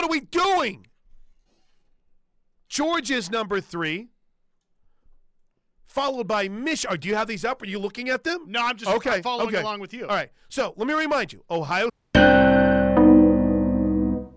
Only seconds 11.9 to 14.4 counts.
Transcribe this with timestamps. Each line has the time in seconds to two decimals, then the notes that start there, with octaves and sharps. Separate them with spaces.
12.15 C2 A2 C4 D4 F#6 G6
12.97 B3 D#4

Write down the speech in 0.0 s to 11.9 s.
are we doing? Georgia's number three, followed by Michigan. Oh, do you have these up? Are you looking at them? No, I'm just okay, following okay. along with you. All right. So let me remind you: Ohio